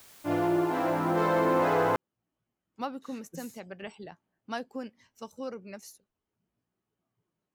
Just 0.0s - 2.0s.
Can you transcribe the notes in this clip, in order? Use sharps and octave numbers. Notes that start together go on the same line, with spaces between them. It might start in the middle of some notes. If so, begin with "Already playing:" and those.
G#2 E3 D4 F4
C4 E4
A4 C5
G#4 B4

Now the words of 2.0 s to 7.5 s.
ما بيكون مستمتع بالرحلة ما يكون فخور بنفسه.